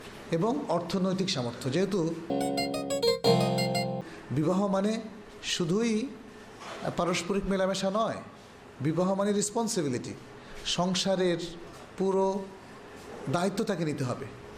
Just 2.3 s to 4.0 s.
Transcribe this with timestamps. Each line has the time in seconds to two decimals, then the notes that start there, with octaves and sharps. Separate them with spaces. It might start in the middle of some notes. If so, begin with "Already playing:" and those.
Already playing: C#2 C#3 F#3
2.41 F#5
2.58 F5
2.74 D#5
2.90 C#5
3.03 A#4
3.08 C5
3.24 C2 C3 F3 A#4
3.41 D#5
3.58 F5
3.75 F5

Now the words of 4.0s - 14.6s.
বিবাহ মানে শুধুই পারস্পরিক মেলামেশা নয়, বিবাহ মানে রেসপন্সিবিলিটি সংসারের পুরো দায়িত্ব তাকে নিতে হবে।